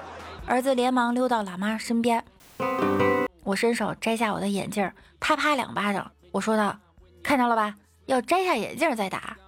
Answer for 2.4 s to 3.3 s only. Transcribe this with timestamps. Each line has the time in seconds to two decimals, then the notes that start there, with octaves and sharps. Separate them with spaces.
2.60 B3 C4
2.78 G2 G4
2.99 B3 C4 B4 F#5